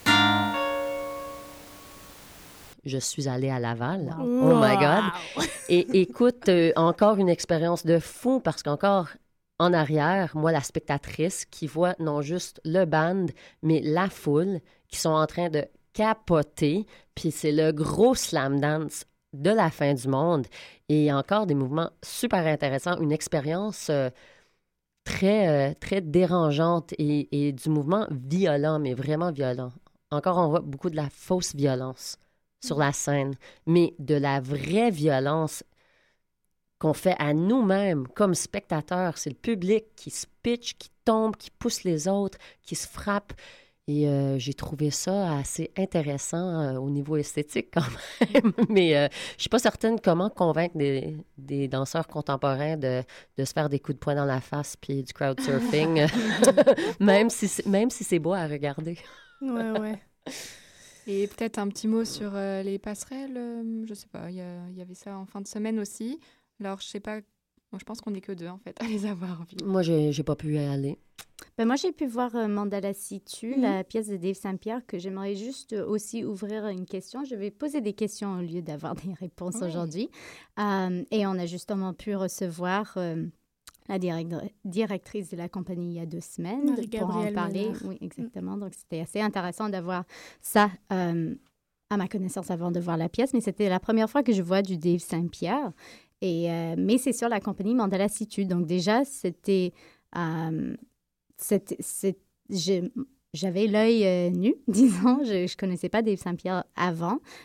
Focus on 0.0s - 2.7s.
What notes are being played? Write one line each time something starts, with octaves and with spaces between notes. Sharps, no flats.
G#2 D4 A#4 F5
C#5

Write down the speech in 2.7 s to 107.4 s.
Je suis allée à Laval. Oh my God! Et écoute, euh, encore une expérience de fou parce qu'encore en arrière, moi, la spectatrice qui voit non juste le band, mais la foule qui sont en train de capoter. Puis c'est le gros slam dance de la fin du monde. Et encore des mouvements super intéressants, une expérience euh, très, euh, très dérangeante et, du mouvement violent, mais vraiment violent. Encore, on voit beaucoup de la fausse violence sur la scène, mais de la vraie violence qu'on fait à nous-mêmes comme spectateurs. C'est le public qui se pitch, qui tombe, qui pousse les autres, qui se frappe. Et euh, j'ai trouvé ça assez intéressant euh, au niveau esthétique quand même. Mais euh, je suis pas certaine comment convaincre des, des danseurs contemporains de, de se faire des coups de poing dans la face puis du crowd surfing, même si c'est- même si c'est beau à regarder. Ouais, ouais. Et peut-être un petit mot sur euh, les passerelles. euh, je sais pas, il y, avait ça en fin de semaine aussi. Alors, je sais pas. moi, je pense qu'on est que deux en fait à les avoir vus. Moi, j'ai j'ai pas pu y aller. Ben, moi, j'ai pu voir euh, Mandala Situ, Mhm. la pièce de Dave Saint-Pierre, que j'aimerais juste euh, aussi ouvrir une question. Je vais poser des questions au lieu d'avoir des réponses Oui. aujourd'hui. Euh, et on a justement pu recevoir la direct- directrice de la compagnie il y a deux semaines pour en parler. Ménard. Oui, exactement. Donc, c'était assez intéressant d'avoir ça à ma connaissance avant de voir la pièce. Mais c'était la première fois que je vois du Dave Saint-Pierre. Et, mais c'est sur la compagnie Mandala Situ. Donc, déjà, c'était. Je- j'avais l'œil euh, nu, disons. Je ne connaissais pas Dave Saint-Pierre avant.